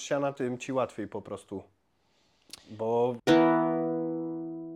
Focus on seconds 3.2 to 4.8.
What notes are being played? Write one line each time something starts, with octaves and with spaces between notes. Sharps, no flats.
E3 B3 A#4